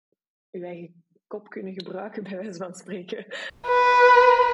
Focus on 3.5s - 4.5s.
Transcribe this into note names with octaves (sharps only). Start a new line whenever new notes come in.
B4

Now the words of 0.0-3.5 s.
je eigen kop kunnen gebruiken, bij wijze van spreken,